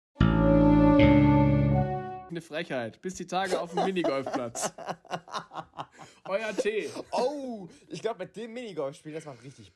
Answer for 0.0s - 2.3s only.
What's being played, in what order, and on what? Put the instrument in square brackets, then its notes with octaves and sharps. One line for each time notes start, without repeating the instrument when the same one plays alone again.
[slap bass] A1 [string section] D4 C#5
[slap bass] C#2 A2
[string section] F#4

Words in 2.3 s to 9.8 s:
eine Frechheit. Bis die Tage auf dem Minigolfplatz. Euer Tee. Oh, ich glaube, mit dem Minigolfspiel, das macht richtig